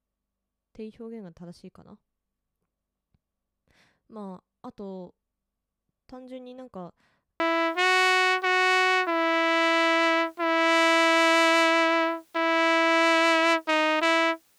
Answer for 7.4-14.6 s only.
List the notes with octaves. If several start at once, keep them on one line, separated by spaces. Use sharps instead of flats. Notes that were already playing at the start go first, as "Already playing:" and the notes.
Already playing: E4
F#4
F#4
E4
E4
E4
D#4
E4